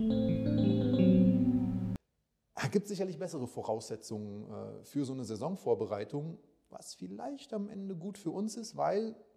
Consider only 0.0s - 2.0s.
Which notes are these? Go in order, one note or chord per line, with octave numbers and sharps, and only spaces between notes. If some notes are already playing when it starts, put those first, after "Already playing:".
Already playing: A3
A2 C4
E3
A2 D4
C4
G3
C4
A2 B3
C4
F#3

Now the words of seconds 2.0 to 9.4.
Es gibt sicherlich bessere Voraussetzungen äh, für so eine Saisonvorbereitung, was vielleicht am Ende gut für uns ist, weil